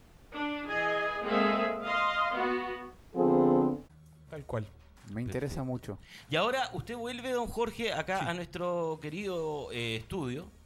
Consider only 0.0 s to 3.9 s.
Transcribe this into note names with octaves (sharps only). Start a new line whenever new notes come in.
D4
E3 G#4 D#5 G#5
G#3 A#3 C4 G#4 A4 E5
D#5 F5 C6
B3 F#4
D3 F3 B3 C4 G#4 A4